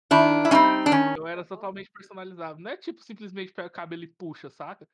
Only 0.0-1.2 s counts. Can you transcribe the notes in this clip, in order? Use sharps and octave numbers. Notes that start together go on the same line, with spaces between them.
D#3 D4 E4
E4
G3 C4 C#4 D#4
D4
D#3 C#4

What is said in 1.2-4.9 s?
Eu era boa. totalmente personalizável. Não é tipo simplesmente pega o cabelo e puxa, saca?